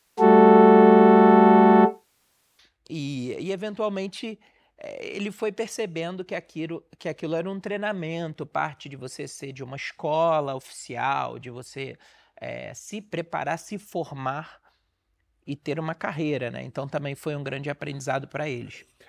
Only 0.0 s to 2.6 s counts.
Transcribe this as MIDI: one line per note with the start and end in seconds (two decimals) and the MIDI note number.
0.19 1.84 55
0.19 1.84 57
0.19 1.84 66
0.19 1.84 69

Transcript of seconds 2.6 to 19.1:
E, e eventualmente é, ele foi percebendo que aquilo, que aquilo era um treinamento, parte de você ser de uma escola oficial, de você é, se preparar, se formar e ter uma carreira, né? Então também foi um grande aprendizado para eles.